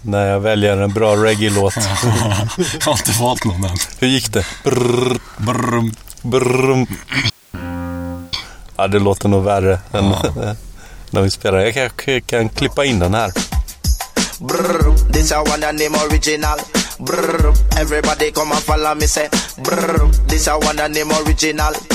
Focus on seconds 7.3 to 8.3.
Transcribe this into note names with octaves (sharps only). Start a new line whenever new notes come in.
F2 C4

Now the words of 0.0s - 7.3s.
När jag väljer en bra reggae-låt. Jag har inte valt någon än. Hur gick det? Brrr, Brr. brrr.